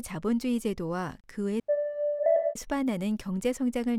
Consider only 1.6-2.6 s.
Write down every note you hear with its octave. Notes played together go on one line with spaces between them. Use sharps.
D5
D5
E5
D5